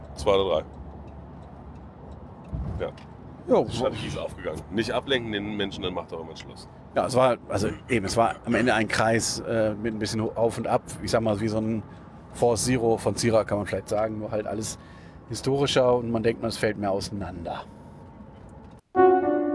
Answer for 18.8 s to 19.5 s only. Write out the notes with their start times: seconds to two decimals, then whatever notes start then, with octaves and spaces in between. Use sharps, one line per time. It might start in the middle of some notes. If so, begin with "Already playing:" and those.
18.96 C#4 F4 F#4
19.22 D4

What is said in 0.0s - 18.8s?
zwei oder drei. Ja, Jo, die Strategie ist aufgegangen. Nicht ablenken, den Menschen, dann macht auch immer Schluss. Ja, es war, also eben, es war am Ende ein Kreis äh, mit ein bisschen auf und ab. Ich sag mal, wie so ein Force Zero von Zira kann man vielleicht sagen, nur halt alles historischer und man denkt, es fällt mehr auseinander.